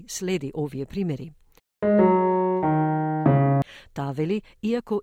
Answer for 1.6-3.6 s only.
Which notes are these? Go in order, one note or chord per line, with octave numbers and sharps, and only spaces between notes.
G#3
F#3
D#3
C#3